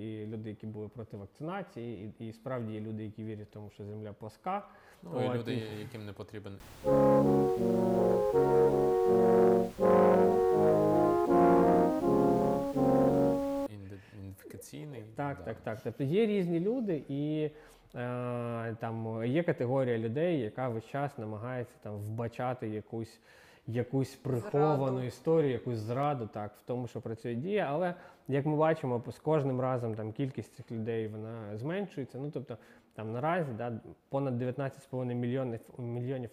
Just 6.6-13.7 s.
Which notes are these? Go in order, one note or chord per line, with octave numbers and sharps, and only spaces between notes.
C#2 C#3 G#3 G#4 C5
F#4 A#4
A#2 F#3 A#3
G#4 C5
C#2 C#3 G#3 F#4 A#4
F#4 A#4
A#2 F#3 A#3
G#2 F#3 A#3 G#4 C5
F#4 A#4
G#2 D#3 G#3
F4 G#4
F#2 F3 A#3 C#4 F4
C4 D#4
C#2 C3 F3 G#3 C#4 F4
C#4
C#2 C#3 F#3 A#3 C4
C#4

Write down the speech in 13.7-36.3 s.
ідентифікаційний. так, да. так, так. Тобто є різні люди, і там є категорія людей, яка весь час намагається там вбачати якусь, якусь приховану Зраду. історію, якусь зраду, так, в тому, що працює дія. Але як ми бачимо, з кожним разом там кількість цих людей вона зменшується. Ну тобто там наразі да, понад 19,5 мільйонів, мільйонів